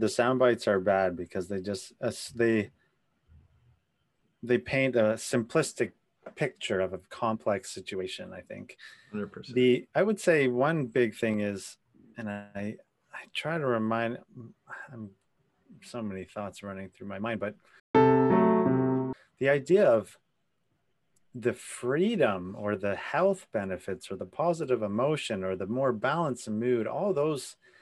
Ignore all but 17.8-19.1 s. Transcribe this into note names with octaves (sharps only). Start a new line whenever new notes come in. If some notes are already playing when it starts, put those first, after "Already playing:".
C3 A4
F#3 A3
C3